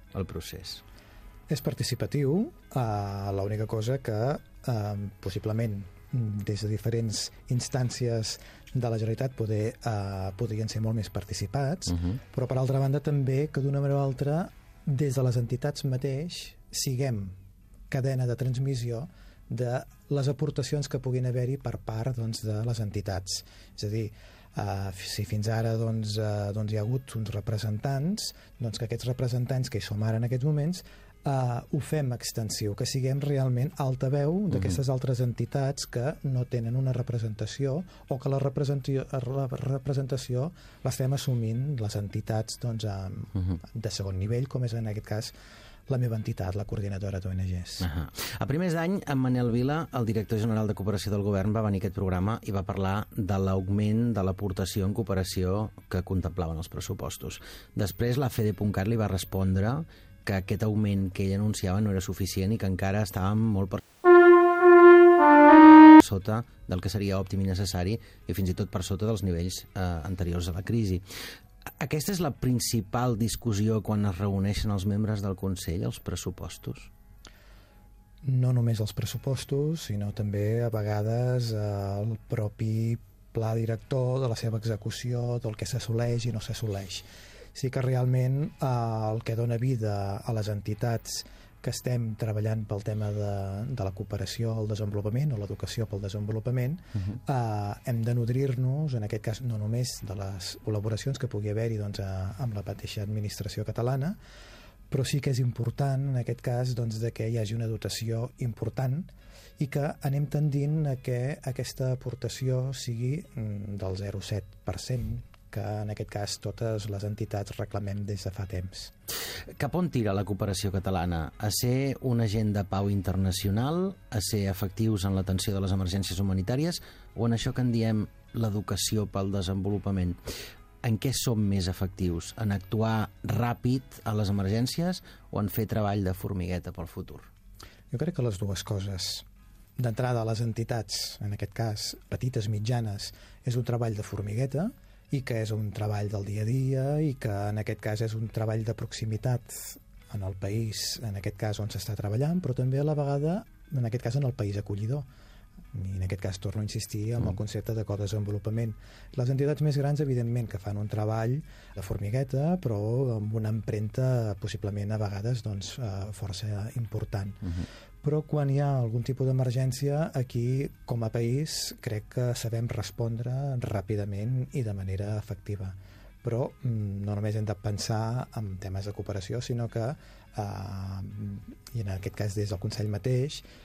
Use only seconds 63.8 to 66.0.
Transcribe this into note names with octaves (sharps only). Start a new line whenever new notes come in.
F4
F4
D4
D#4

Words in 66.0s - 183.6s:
sota del que seria òptim i necessari i fins i tot per sota dels nivells eh, anteriors a la crisi. Aquesta és la principal discussió quan es reuneixen els membres del Consell, els pressupostos? No només els pressupostos, sinó també a vegades eh, el propi pla director de la seva execució, del que s'assoleix i no s'assoleix. Sí que realment eh, el que dona vida a les entitats que estem treballant pel tema de, de la cooperació al desenvolupament o l'educació pel desenvolupament, uh -huh. eh, hem de nodrir-nos, en aquest cas no només de les col·laboracions que pugui haver-hi doncs, amb la mateixa administració catalana, però sí que és important, en aquest cas, doncs, de que hi hagi una dotació important i que anem tendint a que aquesta aportació sigui mm, del 0,7%, que en aquest cas totes les entitats reclamem des de fa temps. Cap on tira la cooperació catalana? A ser un agent de pau internacional? A ser efectius en l'atenció de les emergències humanitàries? O en això que en diem l'educació pel desenvolupament? En què som més efectius? En actuar ràpid a les emergències o en fer treball de formigueta pel futur? Jo crec que les dues coses. D'entrada, les entitats, en aquest cas petites, mitjanes, és un treball de formigueta i que és un treball del dia a dia i que en aquest cas és un treball de proximitat en el país, en aquest cas on s'està treballant, però també a la vegada, en aquest cas, en el país acollidor i en aquest cas torno a insistir amb el concepte de codesenvolupament. Les entitats més grans, evidentment, que fan un treball de formigueta, però amb una empremta possiblement a vegades doncs, eh, força important. Uh -huh. Però quan hi ha algun tipus d'emergència, aquí, com a país, crec que sabem respondre ràpidament i de manera efectiva però mm, no només hem de pensar en temes de cooperació, sinó que, eh, i en aquest cas des del Consell mateix,